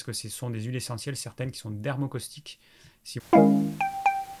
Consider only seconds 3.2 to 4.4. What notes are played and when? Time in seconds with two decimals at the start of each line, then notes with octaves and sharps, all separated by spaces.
3.33 D#3 G#3 C#4 E4 F5
3.81 G5
4.06 G5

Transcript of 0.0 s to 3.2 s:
que ce sont des huiles essentielles certaines qui sont dermocaustiques. Si